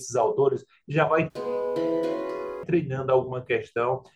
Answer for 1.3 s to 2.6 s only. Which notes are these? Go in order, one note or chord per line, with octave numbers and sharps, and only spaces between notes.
G#3 B3
E3 F3 B5
C#4 F4 F#4 B4
G#4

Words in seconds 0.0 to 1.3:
esses autores, já vai